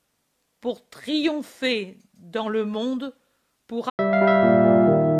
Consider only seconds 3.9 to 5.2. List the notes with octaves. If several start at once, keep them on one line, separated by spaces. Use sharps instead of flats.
G3 E5
F5
G3
E5
A#2
A#2
D#3